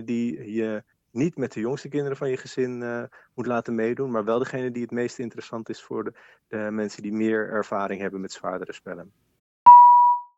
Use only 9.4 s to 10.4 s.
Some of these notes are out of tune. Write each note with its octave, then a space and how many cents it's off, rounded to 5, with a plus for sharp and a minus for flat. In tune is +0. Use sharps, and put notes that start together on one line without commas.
B5 -30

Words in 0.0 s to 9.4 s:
die je niet met de jongste kinderen van je gezin uh, moet laten meedoen, maar wel degene die het meest interessant is voor de, de mensen die meer ervaring hebben met zwaardere spellen.